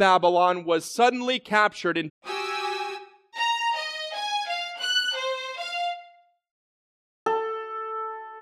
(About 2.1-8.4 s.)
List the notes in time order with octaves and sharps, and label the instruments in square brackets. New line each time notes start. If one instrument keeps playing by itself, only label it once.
[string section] F#4 G4 G#5 D#6 E6
[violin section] A#5
D#5
G#5
F5
F#6
C5
F5
[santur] A4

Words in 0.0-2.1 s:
Babylon was suddenly captured and